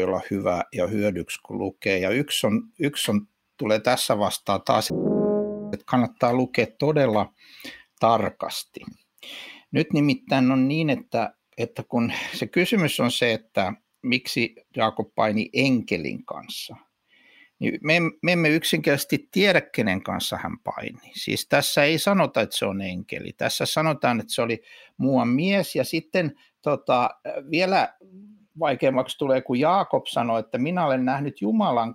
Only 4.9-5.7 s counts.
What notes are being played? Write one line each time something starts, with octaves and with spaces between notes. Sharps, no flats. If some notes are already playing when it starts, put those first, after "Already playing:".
Already playing: E2 C3 D#3 F#3
G#3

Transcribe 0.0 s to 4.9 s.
olla hyvä ja hyödyksi, kun lukee. Ja yksi, on, yksi on, tulee tässä vastaan taas,